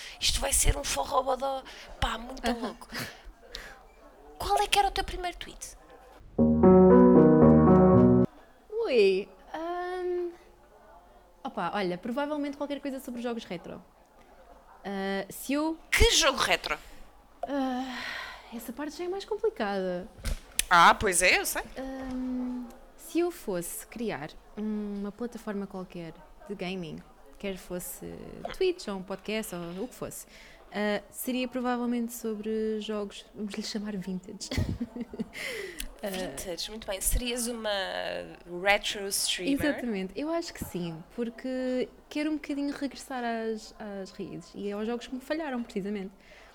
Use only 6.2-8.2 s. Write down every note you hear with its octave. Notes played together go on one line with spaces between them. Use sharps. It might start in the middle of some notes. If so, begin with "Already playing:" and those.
D#2
F#3
B3
D#3
D#2
F#3
B2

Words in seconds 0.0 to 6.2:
isto vai ser um forrobodó, pá, muito louco. Qual é que era o teu primeiro tweet?